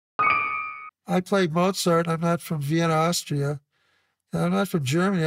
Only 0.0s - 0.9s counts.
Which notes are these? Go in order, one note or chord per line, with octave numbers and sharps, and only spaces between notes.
D6 D#6 C#7 D7